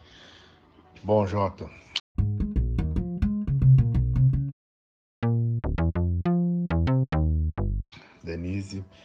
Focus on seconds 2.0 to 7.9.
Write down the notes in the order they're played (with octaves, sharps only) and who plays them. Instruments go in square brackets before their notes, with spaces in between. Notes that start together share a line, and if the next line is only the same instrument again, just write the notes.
[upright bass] G#2
G#3
A#1
D#2
F3
G#3
C#3
C3
A#2
B1
C3
C#3
[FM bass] A#2
D1
E2
F2
F3
E2
C3
D#2
G1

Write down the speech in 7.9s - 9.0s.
Denise,